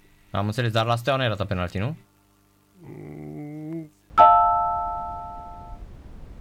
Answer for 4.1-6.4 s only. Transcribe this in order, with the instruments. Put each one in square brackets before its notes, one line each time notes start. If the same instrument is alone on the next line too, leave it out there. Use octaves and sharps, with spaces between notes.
[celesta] D#5 F5 A5 E6